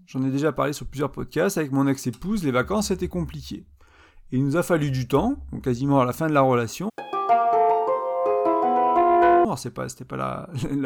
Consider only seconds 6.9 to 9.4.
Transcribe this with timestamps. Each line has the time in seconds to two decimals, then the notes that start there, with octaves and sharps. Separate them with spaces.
6.98 G#5
7.13 G4
7.29 A#3
7.53 A4
7.69 A#5
7.87 C5
8.26 G#4
8.45 E4
8.62 B3
8.76 B4
8.96 F4
9.22 B4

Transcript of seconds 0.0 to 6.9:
J'en ai déjà parlé sur plusieurs podcasts avec mon ex-épouse, les vacances c'était compliqué il nous a fallu du temps, quasiment à la fin de la relation.